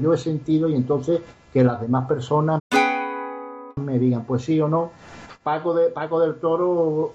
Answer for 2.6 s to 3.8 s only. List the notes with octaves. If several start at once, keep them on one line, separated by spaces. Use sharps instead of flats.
B3 C#4 G#4 B4 G5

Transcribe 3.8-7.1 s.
me digan, pues sí o no. Paco de Paco del Toro